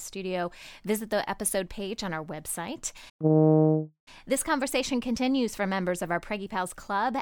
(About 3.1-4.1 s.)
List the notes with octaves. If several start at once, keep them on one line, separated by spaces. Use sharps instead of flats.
D#3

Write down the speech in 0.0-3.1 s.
studio, visit the episode page on our website.